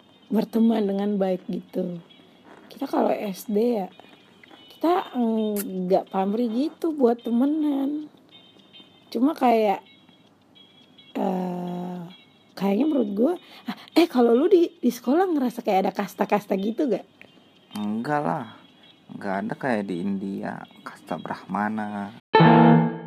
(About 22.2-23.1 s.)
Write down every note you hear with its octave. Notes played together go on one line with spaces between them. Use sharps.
E3 A#3 A4